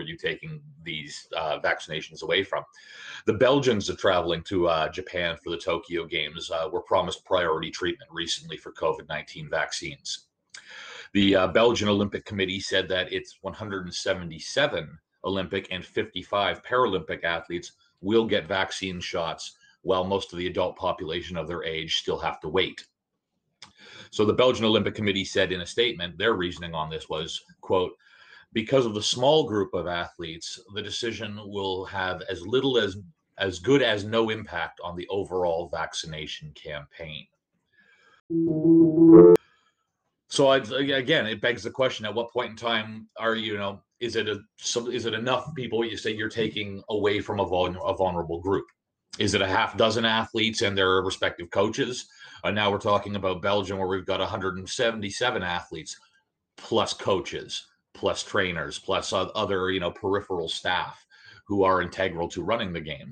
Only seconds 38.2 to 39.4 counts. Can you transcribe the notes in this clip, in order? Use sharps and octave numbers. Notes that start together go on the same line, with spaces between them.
E3
D#3
E3
D#3
E3
E3
F3 A4